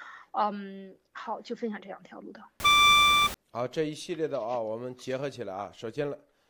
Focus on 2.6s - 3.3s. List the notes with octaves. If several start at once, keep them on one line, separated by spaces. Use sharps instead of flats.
D6